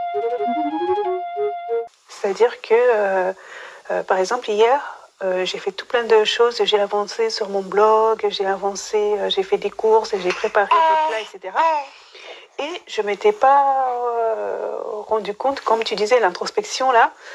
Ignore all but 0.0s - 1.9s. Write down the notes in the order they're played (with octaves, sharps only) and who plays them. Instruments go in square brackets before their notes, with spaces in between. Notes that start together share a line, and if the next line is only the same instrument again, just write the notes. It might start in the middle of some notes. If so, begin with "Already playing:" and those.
Already playing: [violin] F5
[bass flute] G#4
A#4
B4
[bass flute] G#4 [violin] F5
[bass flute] B3
D#4
D4
[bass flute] D#4 [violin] G#5
[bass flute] F4
F#4
G#4
[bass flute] F#4 [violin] F5
[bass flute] G#4
A#4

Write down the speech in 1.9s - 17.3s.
C'est-à-dire que, par exemple, hier, j'ai fait tout plein de choses. J'ai avancé sur mon blog, j'ai avancé, j'ai fait des courses, j'ai préparé des plats, etc. Et je m'étais pas euh, rendu compte, comme tu disais, l'introspection là,